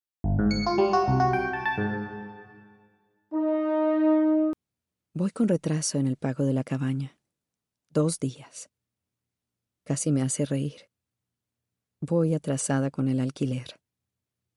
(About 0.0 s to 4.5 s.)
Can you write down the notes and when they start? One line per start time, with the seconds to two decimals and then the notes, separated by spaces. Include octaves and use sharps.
0.24 G1
0.39 G#2
0.51 C#7
0.66 F4
0.78 G3
0.93 F#4
1.08 C2
1.20 F#4
1.33 G5
1.53 A5
1.65 A5
1.78 G#2
3.35 D#4